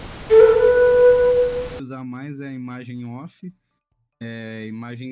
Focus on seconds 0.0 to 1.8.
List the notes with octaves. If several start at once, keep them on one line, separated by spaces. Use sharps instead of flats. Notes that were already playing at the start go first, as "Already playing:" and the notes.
A4
B4